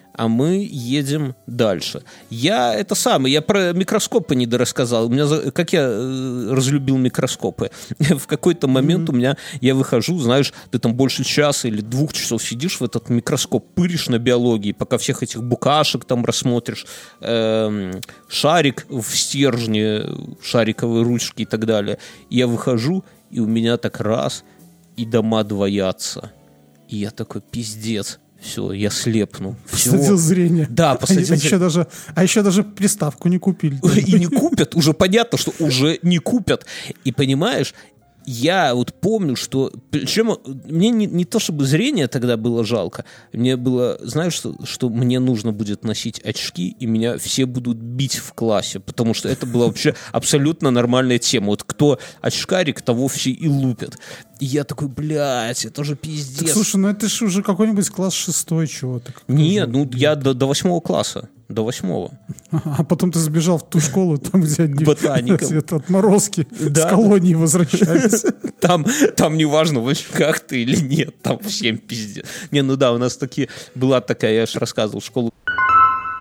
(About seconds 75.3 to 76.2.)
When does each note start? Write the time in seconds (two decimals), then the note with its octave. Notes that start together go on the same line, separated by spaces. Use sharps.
75.47 F#6
75.58 C6
75.69 E6